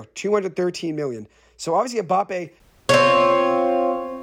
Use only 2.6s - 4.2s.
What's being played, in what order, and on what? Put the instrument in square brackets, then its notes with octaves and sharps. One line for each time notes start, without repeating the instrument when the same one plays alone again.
[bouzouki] C4 F4 C#5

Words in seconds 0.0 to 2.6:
213 million. So obviously Mbappe